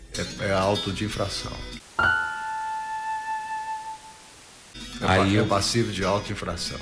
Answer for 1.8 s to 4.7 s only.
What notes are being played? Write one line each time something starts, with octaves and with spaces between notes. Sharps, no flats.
A5 F6 F#6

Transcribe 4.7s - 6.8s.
É, Aí é passivo de auto infração.